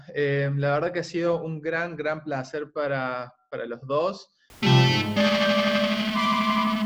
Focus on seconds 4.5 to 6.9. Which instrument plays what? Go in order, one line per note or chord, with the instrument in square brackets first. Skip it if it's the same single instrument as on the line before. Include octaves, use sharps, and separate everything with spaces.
[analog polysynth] C3 F3 G3 [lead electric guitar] A3 A5
[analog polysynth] G#2
[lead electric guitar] G#3 A3 [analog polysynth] D5 G6
[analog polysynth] B5 C6 D6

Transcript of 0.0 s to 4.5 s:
eh, la verdad que ha sido un gran, gran placer para, para los dos.